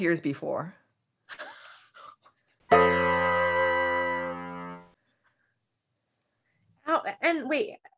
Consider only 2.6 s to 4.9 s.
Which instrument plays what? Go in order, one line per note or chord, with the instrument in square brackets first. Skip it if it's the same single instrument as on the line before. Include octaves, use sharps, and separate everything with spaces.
[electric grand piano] F2 D#6 [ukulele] A4 C#5 F5 [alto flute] C5 [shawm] B5